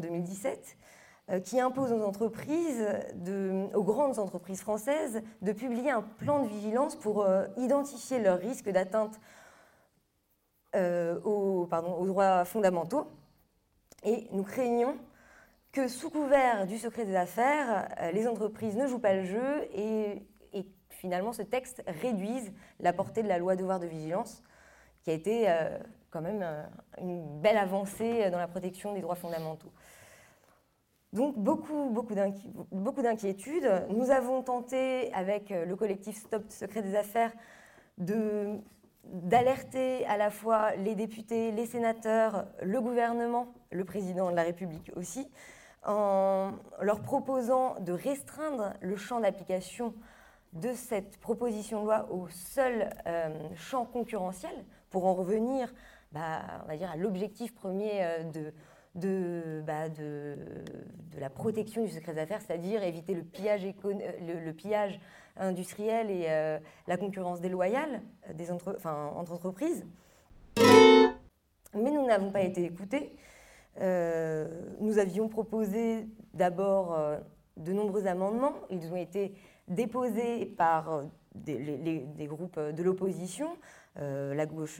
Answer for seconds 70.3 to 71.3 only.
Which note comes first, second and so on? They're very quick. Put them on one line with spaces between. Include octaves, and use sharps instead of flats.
A#3 C4 B4 F#4 A4